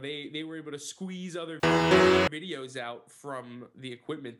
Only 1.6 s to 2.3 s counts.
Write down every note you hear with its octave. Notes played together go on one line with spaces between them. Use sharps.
E2 E3
F#2 F#3